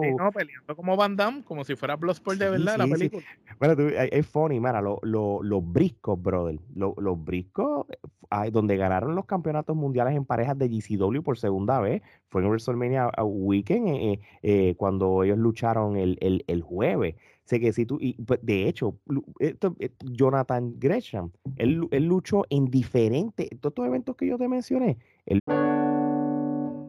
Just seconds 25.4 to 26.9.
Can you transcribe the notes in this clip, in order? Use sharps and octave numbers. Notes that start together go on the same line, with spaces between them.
D3 B3 D4 C#5 F#5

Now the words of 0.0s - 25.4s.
Sí, no, peleando como Van Damme, como si fuera Bloodsport de verdad la película. Bueno, es funny, mira, los briscos, brother. los briscos, donde ganaron los campeonatos mundiales en parejas de GCW por segunda vez, fue en WrestleMania Weekend, eh, eh, eh, cuando ellos lucharon el, el, el jueves. Sé que si tú, y, pues, de hecho, Jonathan Gresham, él, él, luchó en diferentes, todos estos eventos que yo te mencioné, él